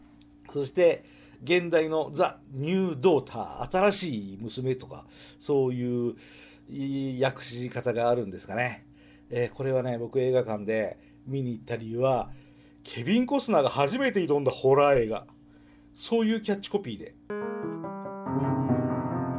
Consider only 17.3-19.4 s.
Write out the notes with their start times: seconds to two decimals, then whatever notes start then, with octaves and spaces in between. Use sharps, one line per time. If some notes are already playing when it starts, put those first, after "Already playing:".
Already playing: G#3
17.41 A#3
17.63 E3
17.84 G3
18.05 G3
18.26 F2 C3
18.35 C#3
18.43 C3
18.47 D#3
18.69 B2 D#3
18.90 F2
19.11 C3 F3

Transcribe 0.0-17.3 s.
そして現代のザ・ニュー・ドーター新しい娘とかそういういい訳し方があるんですかね、えーこれはね僕映画館で見に行った理由はケビン・コスナーが初めて挑んだホラー映画。そういうキャッチコピーで。